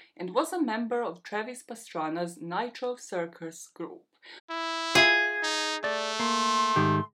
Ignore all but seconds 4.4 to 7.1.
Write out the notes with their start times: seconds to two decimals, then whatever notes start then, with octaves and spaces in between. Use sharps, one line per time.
4.50 E4
4.95 F4 G#4 E5
5.43 D#4
5.84 A3 D5
6.20 A#3 C6
6.76 G#2 D#3 G4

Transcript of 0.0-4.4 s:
and was a member of Travis Pastrana's Nitro Circus group.